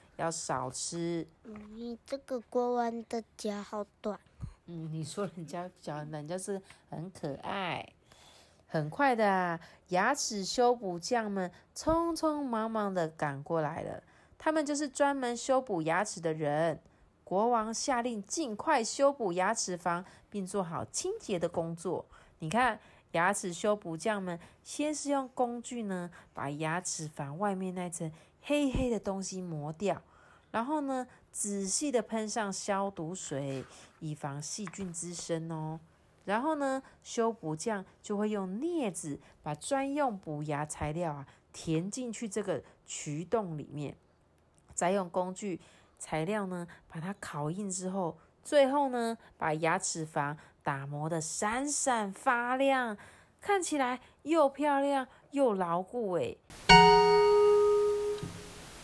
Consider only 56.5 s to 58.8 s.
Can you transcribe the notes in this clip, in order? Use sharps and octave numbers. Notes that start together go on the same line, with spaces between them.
G#4 F#5 A#5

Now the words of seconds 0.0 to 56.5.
要少吃。你这个国王的脚好短，嗯，你说人家讲人家是很可爱。很快的啊，牙齿修补匠们匆匆忙忙的赶过来了。他们就是专门修补牙齿的人。国王下令尽快修补牙齿房，并做好清洁的工作。你看，牙齿修补匠们先是用工具呢，把牙齿房外面那层黑黑的东西磨掉，然后呢，仔细的喷上消毒水，以防细菌滋生哦。然后呢，修补匠就会用镊子把专用补牙材料啊填进去这个渠洞里面，再用工具材料呢把它烤硬之后，最后呢把牙齿房打磨的闪闪发亮，看起来又漂亮又牢固诶。